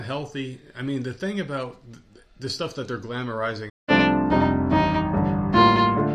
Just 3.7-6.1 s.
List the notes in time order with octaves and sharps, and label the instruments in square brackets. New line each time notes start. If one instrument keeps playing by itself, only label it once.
[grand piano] C2 C3 F3 A3 C4 [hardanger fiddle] D4
[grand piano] F1 F2 C3 G3 [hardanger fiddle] D#4
[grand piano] A1 G2 D#3 [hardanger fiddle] D#4
[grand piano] A1 G2 D3
[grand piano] A2 G3 A#3 [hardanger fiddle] F4
[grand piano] D3 A3 D4 F4